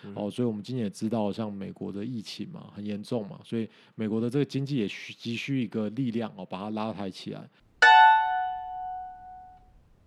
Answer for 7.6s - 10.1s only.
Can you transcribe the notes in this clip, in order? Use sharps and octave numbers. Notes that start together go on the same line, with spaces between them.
F#5 A5